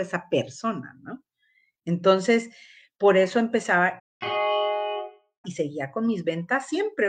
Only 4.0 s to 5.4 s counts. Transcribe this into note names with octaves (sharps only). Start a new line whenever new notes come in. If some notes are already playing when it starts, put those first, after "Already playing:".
F#4 G#4 D#5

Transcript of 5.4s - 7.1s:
y seguía con mis ventas siempre.